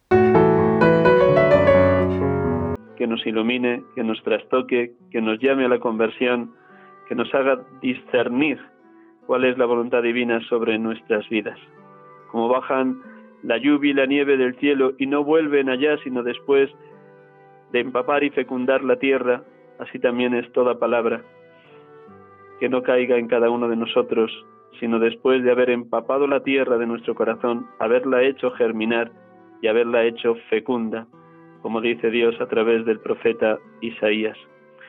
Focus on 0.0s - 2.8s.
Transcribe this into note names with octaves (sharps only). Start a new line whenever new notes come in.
A2 F#4
E3 A4
A2
E3 B4
F#3 B4
C#5
D3
E5
F#2 D5
C#5
F#2
F#3
C#3
E2